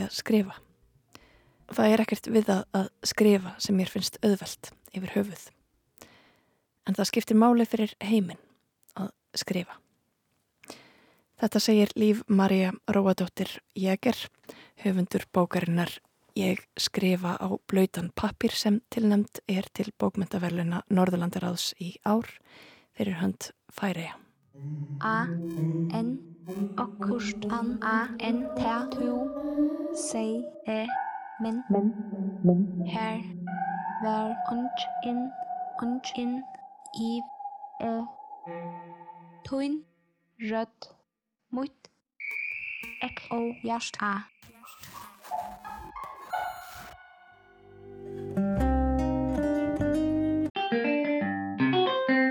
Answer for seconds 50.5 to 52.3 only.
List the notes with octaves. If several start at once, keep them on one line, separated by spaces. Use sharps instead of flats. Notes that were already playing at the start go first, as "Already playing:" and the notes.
G4
A#3
D4
D4
G2
C3
F#4
C5
C4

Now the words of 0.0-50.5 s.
að skrifa. Það er ekkert við að, að skrifa sem mér finnst auðveld yfir höfuð. En það skiptir máli fyrir heiminn að skrifa. Þetta segir Líf Marja Róadóttir Jæger, höfundur bókarinnar Ég skrifa á blöytan pappir sem tilnemt er til bókmyndaverluna Norðurlandaráðs í ár fyrir hönd Færiða. A, N, okkust, an, A, N, ter, tu, seg, e, men, men, men, her, ver, und, in, und, in, i, e, tuin, rødt, mot, ek, og, hjert, a.